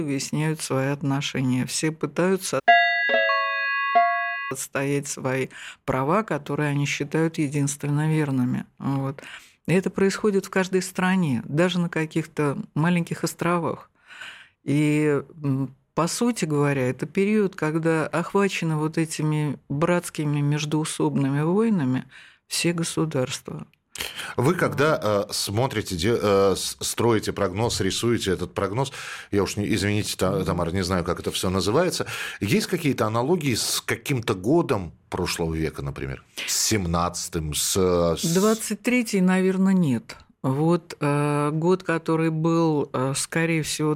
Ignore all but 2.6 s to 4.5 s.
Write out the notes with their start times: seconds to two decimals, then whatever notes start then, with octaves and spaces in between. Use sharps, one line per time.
2.68 F5 G#6 B6 F7
3.09 C#5 E5
3.29 C#6
3.95 F5